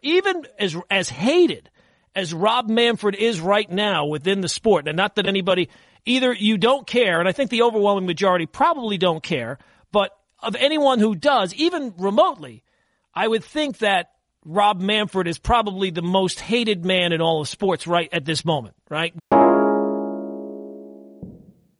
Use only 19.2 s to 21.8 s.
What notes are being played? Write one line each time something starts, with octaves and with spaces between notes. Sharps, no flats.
G#3 C#4 E4 F4 G#4 A#4